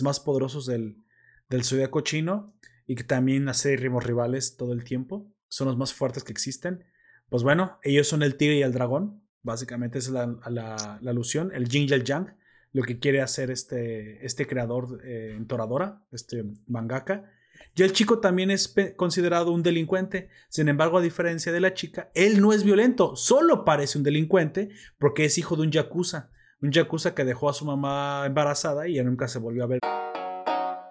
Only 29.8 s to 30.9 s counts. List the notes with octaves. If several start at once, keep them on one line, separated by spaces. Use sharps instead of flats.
D#3 G#3 D#4 F#4 A#4
F#3 C#4
F#3 C#4 D#4 F#4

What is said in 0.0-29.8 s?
más poderosos del, del zodiaco chino. Y que también rimos rivales todo el tiempo son los más fuertes que existen. Pues bueno, ellos son el tigre y el dragón. Básicamente es la, alusión, el yin y yang, lo que quiere hacer este, este creador eh, en Toradora, este mangaka. Y el chico también es considerado un delincuente. Sin embargo, a diferencia de la chica, él no es violento, solo parece un delincuente porque es hijo de un yakuza. Un yakuza que dejó a su mamá embarazada y nunca se volvió a ver